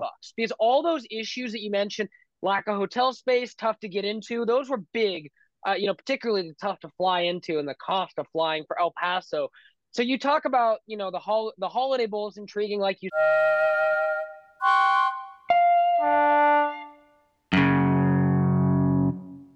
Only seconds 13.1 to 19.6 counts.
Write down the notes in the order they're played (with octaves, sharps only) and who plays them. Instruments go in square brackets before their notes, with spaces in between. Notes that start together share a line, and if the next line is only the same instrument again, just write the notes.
[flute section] D#5 G5 F6
G5 C6 C#6 F#6
[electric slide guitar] F5
[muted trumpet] D4
[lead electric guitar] F#2 C#3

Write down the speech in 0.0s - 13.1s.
bucks because all those issues that you mentioned, lack of hotel space, tough to get into, those were big. Uh, you know, particularly the tough to fly into and the cost of flying for El Paso. So you talk about, you know, the hol- the holiday bowl is intriguing, like you